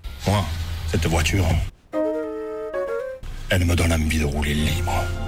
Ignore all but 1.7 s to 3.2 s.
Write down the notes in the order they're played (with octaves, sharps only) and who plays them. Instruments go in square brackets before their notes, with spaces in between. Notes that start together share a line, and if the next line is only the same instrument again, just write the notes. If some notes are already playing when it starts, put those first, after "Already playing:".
[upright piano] D#4 D#5 [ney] C5
[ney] A4
A#4
A4
[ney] F#4 [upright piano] C#5
[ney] A#4 [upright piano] C#5
[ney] C5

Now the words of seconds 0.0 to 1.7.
Moi, cette voiture,